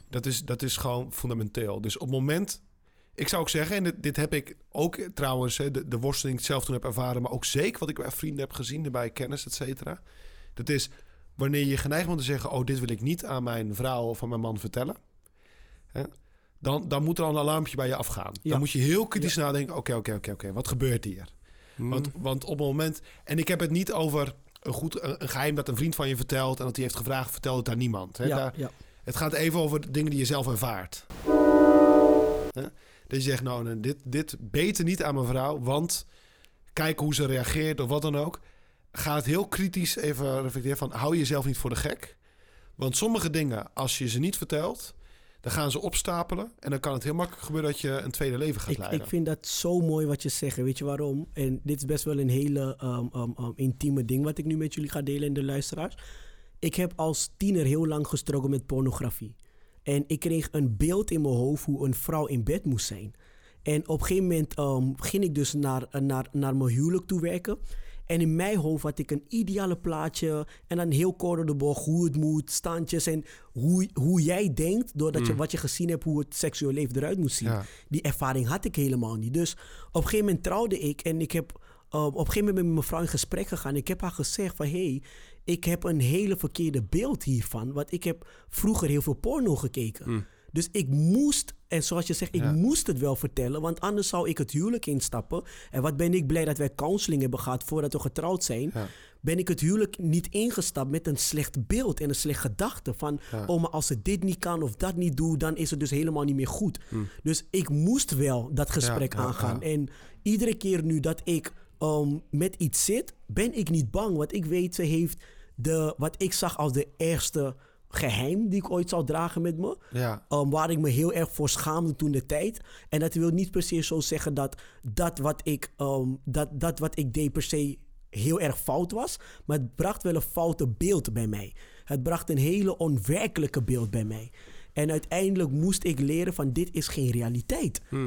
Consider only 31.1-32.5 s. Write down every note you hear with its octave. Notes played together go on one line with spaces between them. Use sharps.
D4 D#4 F#4 A4 B4 D#5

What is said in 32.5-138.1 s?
Hè? Dat je zegt, nou, nee, dit, dit beter niet aan mijn vrouw, want kijk hoe ze reageert of wat dan ook. Ga het heel kritisch even reflecteren van, hou jezelf niet voor de gek. Want sommige dingen, als je ze niet vertelt, dan gaan ze opstapelen. En dan kan het heel makkelijk gebeuren dat je een tweede leven gaat Ik, leiden. ik vind dat zo mooi wat je zegt. Weet je waarom? En dit is best wel een hele um, um, um, intieme ding wat ik nu met jullie ga delen in de luisteraars. Ik heb als tiener heel lang gestrokken met pornografie. En ik kreeg een beeld in mijn hoofd hoe een vrouw in bed moest zijn. En op een gegeven moment um, ging ik dus naar, naar, naar mijn huwelijk toe werken. En in mijn hoofd had ik een ideale plaatje. En dan heel kort door de bocht hoe het moet, standjes. En hoe, hoe jij denkt, doordat je wat je gezien hebt, hoe het seksueel leven eruit moet zien. Ja. Die ervaring had ik helemaal niet. Dus op een gegeven moment trouwde ik en ik heb uh, op een gegeven moment met mijn vrouw in gesprek gegaan. Ik heb haar gezegd van, hé, hey, ik heb een hele verkeerde beeld hiervan. Want ik heb vroeger heel veel porno gekeken. Dus ik moest, en zoals je zegt, ik Ja. moest het wel vertellen. Want anders zou ik het huwelijk instappen. En wat ben ik blij dat wij counseling hebben gehad voordat we getrouwd zijn. Ja. Ben ik het huwelijk niet ingestapt met een slecht beeld en een slecht gedachte. Van, Ja. oh, maar als ze dit niet kan of dat niet doe, dan is het dus helemaal niet meer goed. Dus ik moest wel dat gesprek aangaan. En iedere keer nu dat ik um, met iets zit, ben ik niet bang. Want ik weet, ze heeft de, wat ik zag als de ergste geheim die ik ooit zou dragen met me. Ja. Um, waar ik me heel erg voor schaamde toen de tijd. En dat wil niet per se zo zeggen dat dat wat ik, um, dat, dat wat ik deed per se heel erg fout was. Maar het bracht wel een foute beeld bij mij. Het bracht een hele onwerkelijke beeld bij mij. En uiteindelijk moest ik leren van dit is geen realiteit.